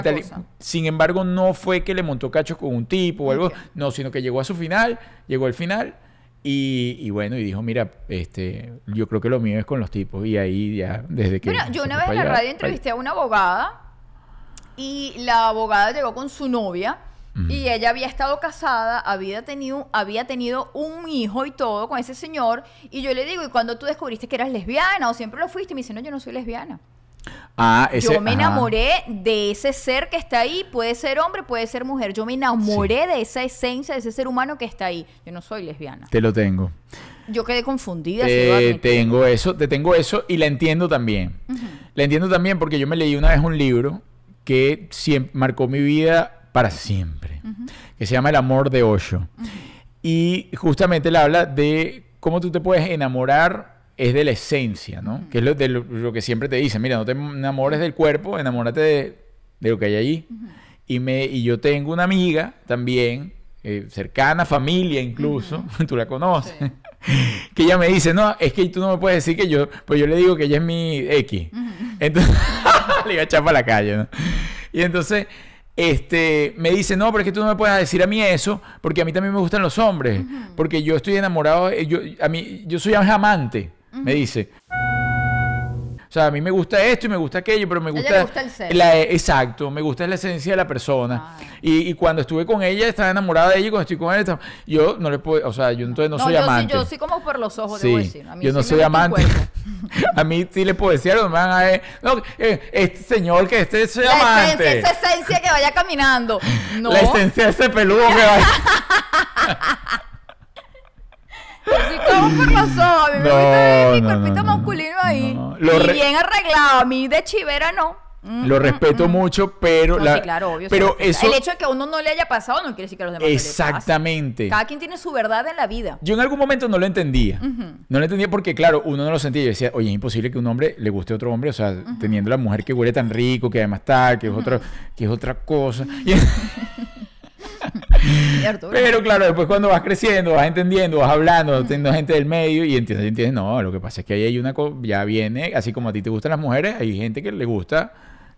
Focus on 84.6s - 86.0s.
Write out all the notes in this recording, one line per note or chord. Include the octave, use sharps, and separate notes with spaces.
A1 D#2 B2 F#5